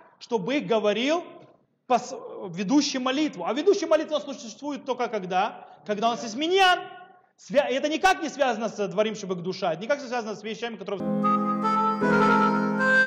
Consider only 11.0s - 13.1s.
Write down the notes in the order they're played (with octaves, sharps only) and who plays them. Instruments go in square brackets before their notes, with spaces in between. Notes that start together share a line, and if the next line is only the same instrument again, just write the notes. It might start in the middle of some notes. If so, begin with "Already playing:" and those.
Already playing: [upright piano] E3 G#3 C4
[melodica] G#4
A4
[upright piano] E3 G#3 C4 E4 G#4 [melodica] B4
[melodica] A#4
A4
A#4
C5